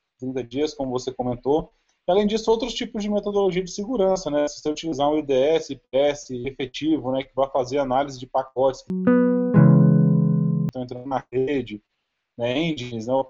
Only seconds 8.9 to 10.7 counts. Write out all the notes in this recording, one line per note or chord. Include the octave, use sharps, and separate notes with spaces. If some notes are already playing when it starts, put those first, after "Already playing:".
Already playing: F#3
B3
C#3 E3 G#3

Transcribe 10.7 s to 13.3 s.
estão entrando na rede, né, engines, né,